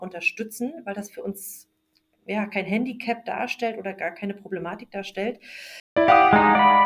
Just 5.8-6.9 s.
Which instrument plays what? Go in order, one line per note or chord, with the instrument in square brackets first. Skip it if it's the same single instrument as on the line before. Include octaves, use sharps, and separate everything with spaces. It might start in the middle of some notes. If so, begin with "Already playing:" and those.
[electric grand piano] E4 D5
[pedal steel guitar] G4 [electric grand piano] F5 F#5 D#6
[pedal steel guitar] G#3 D#4
D5 B5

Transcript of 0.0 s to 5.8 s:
unterstützen, weil das für uns ja kein Handicap darstellt oder gar keine Problematik darstellt.